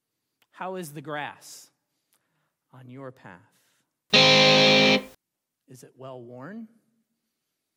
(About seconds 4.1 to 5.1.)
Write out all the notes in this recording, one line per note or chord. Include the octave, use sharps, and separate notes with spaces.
G#3 C4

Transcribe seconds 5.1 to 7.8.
Is it well worn?